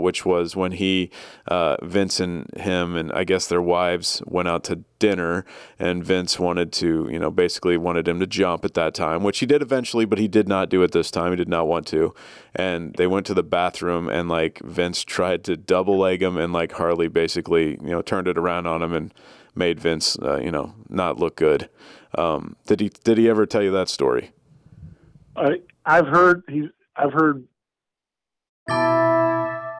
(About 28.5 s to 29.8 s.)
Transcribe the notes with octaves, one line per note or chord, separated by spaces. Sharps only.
B2 E4 E5 A5 D6 A6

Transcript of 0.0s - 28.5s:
which was when he, uh, Vince and him, and I guess their wives went out to dinner, and Vince wanted to, you know, basically wanted him to jump at that time, which he did eventually, but he did not do it this time. He did not want to. And they went to the bathroom, and like Vince tried to double leg him, and like Harley basically, you know, turned it around on him and made Vince, uh, you know, not look good. Um, did he? Did he ever tell you that story? I I've heard he I've heard